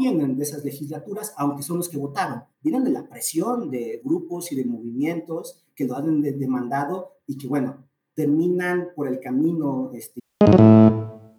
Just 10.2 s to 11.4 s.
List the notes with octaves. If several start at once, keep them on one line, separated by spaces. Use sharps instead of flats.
G#3
G#2
F#3
A2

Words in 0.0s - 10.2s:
vienen de esas legislaturas, aunque son los que votaron, vienen de la presión de grupos y de movimientos que lo han demandado y que, bueno, terminan por el camino este,